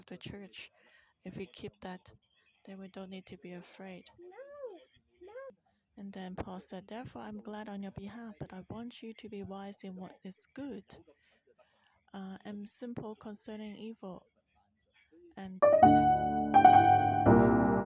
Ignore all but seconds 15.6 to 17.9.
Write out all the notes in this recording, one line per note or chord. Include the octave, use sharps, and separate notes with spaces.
D5
D#5
D2 D3 F#5
G5
F#5
G5
C2 A#2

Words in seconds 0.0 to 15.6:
of the church. If we keep that, then we don't need to be afraid. And then Paul said, Therefore, I'm glad on your behalf, but I want you to be wise in what is good uh, and simple concerning evil and